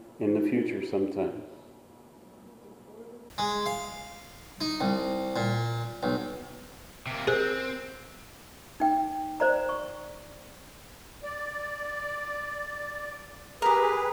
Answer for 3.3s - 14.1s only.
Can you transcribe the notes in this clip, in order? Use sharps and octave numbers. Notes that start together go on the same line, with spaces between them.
G#3
F5
D#4
C2
A#2
B1
C3 A#3
C4 G#4 A#4 C5 D#5
D#4 G5
C5 D5 A#5
C#6
D5
G4 G#4 A#4 B4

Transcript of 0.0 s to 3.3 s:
in the future sometime.